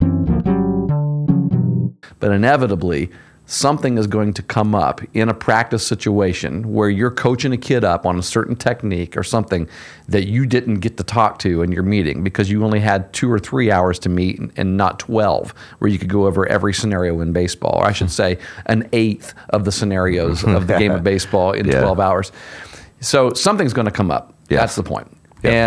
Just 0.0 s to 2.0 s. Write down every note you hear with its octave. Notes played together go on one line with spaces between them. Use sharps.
F#2 E3 C4 C#4
A1 D2 F3 A#3
G1 F#3 G3 C#4
D3
C#3 F3 F#3 C#4
G2 B2 E3 F#3